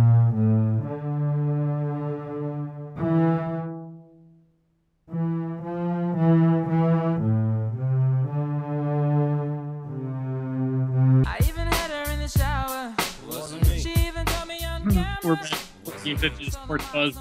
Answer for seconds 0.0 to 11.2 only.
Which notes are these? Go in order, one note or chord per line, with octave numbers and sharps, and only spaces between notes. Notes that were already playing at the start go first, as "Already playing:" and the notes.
Already playing: A#2
A2
D3
E3
E3
F3
E3
E3
A2
C3
D3
C3
C3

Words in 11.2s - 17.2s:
I even had her in the shower. Wasn't me. She even caught me on hmm, camera. We're back. 1450 Sports Buzz.